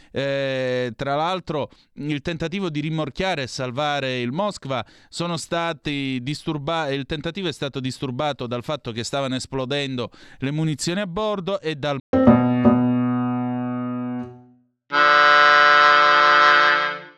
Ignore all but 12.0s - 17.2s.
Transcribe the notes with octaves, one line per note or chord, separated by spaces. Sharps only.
C4
B2
B2
D3 F3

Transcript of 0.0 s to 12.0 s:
eh, tra l'altro il tentativo di rimorchiare e salvare il Moskva sono stati disturbati, il tentativo è stato disturbato dal fatto che stavano esplodendo le munizioni a bordo e dal